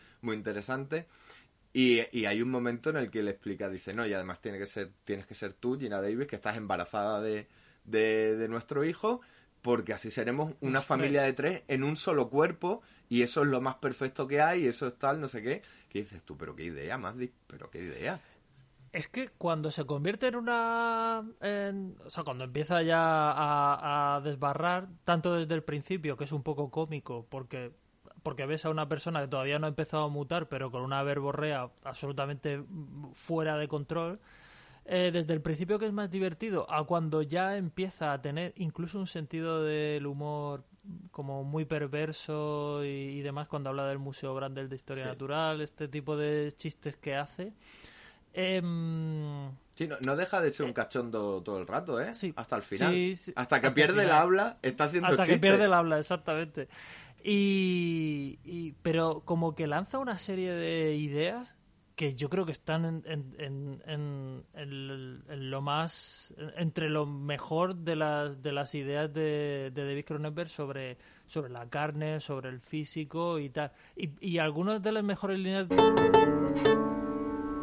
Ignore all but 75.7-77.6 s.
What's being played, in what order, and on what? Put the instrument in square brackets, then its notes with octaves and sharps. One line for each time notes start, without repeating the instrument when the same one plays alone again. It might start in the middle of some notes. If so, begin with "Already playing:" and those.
Already playing: [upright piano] F#2 C#4
[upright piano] A3 [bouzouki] A4
[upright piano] F#2 [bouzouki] A4
[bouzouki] A4
[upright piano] D3
C#4
[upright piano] A3 [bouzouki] A4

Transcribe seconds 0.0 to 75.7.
muy interesante. Y, y hay un momento en el que le explica, dice, no, y además tiene que ser, tienes que ser tú, Gina Davis, que estás embarazada de, de, de nuestro hijo, porque así seremos una Los familia tres. de tres en un solo cuerpo, y eso es lo más perfecto que hay, y eso es tal, no sé qué. ¿Qué dices tú? Pero qué idea, más pero qué idea. Es que cuando se convierte en una... en- o sea, cuando empieza ya a, a desbarrar, tanto desde el principio, que es un poco cómico, porque porque ves a una persona que todavía no ha empezado a mutar, pero con una verborrea absolutamente fuera de control, eh, desde el principio que es más divertido, a cuando ya empieza a tener incluso un sentido del humor como muy perverso y, y demás, cuando habla del Museo Brandel de Historia Sí. Natural, este tipo de chistes que hace. Em, Sí, no, no deja de ser un cachondo todo el rato, ¿eh? Sí. Hasta el final. Sí. Hasta que Hasta pierde el habla, está haciendo hasta que chistes. pierde el habla, exactamente. Y, y- pero como que lanza una serie de ideas que yo creo que están en, en, en, en- lo más entre lo mejor de las de las ideas de, de David Cronenberg sobre sobre la carne sobre el físico y tal y, y algunas de las mejores líneas